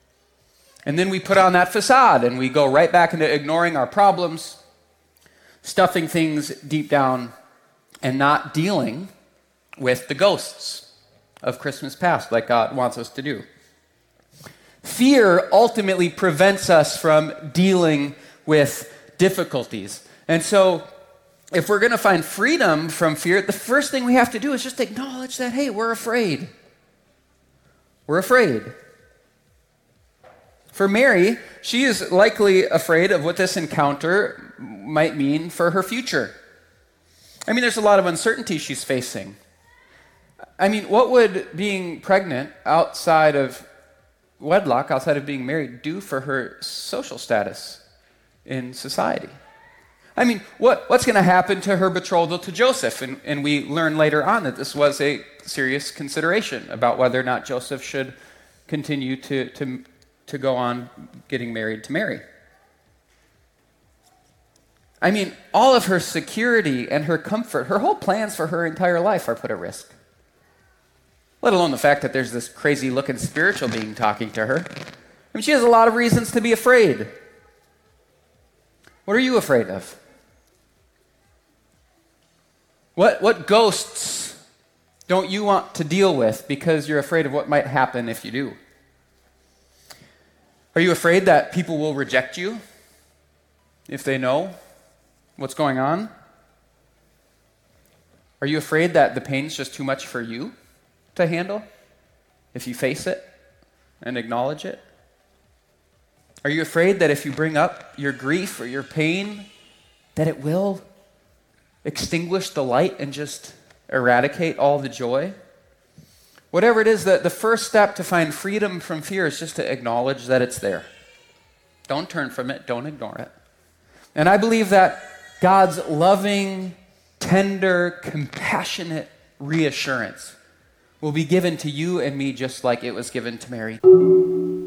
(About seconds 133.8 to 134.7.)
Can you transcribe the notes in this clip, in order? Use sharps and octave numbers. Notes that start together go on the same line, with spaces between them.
F#4
F3
D4